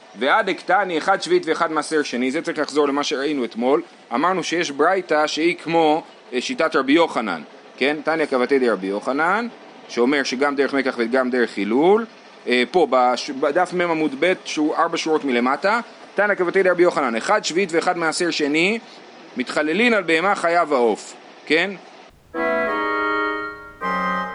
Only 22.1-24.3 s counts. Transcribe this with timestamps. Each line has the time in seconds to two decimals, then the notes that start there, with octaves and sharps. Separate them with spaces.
22.35 E3 A3 B3 C#4 E4
22.66 G3 D#4 G#4 D#5 C#6 F6
23.81 C2 F#3 C#4 G4 D#5 C6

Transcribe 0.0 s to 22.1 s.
ועד אקטני אחד שביעית ואחד מעשר שני, זה צריך לחזור למה שראינו אתמול, אמרנו שיש ברייתא שהיא כמו אה, שיטת רבי יוחנן, כן? תניא כבתי דרבי יוחנן, שאומר שגם דרך מקח וגם דרך חילול, אה, פה בדף מ עמוד ב', שהוא ארבע שורות מלמטה, תניא כבתי דרבי יוחנן, אחד שביעית ואחד מעשר שני, מתחללין על בהמה חיה ועוף, כן?